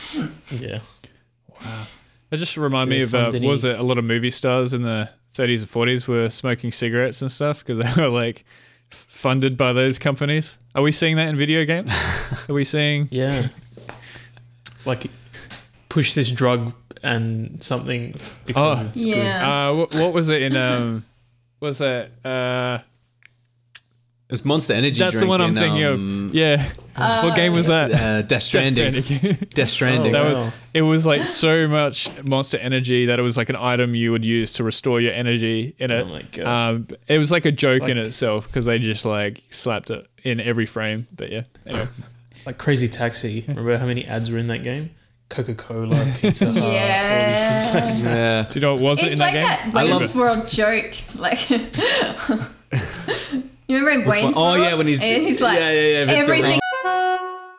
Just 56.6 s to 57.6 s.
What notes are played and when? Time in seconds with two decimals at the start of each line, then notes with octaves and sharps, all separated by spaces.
56.61 F#5
56.73 C5
56.84 F#4